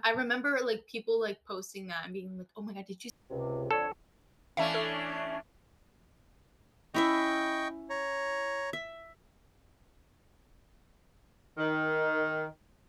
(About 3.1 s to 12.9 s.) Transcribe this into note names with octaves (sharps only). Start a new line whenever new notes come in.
C#2 C3
F2 D3 A4 C#5
E3 A3 C#4 D4 E5 F5 A5
A4
C#4 E4 D#5 E5 G5 C#6
C#5 A#5
E5
D#3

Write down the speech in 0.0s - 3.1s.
I remember like people like posting that and being like, "Oh my god, did you